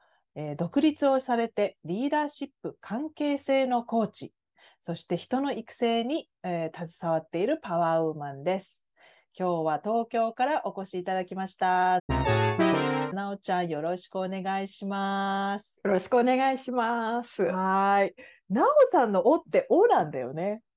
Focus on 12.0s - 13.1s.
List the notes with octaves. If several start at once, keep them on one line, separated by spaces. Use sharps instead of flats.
C#2 C3 A#5
A2 F#4 G#4 C#5 A5 C#7
F#3 E4 G4 D#5
D3 C4 A#4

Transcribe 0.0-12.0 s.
え、独立をされてリーダーシップ関係性のコーチ、そして人の育成に、えー、携わっているパワーウーマンです。今日は東京からお越しいただきました。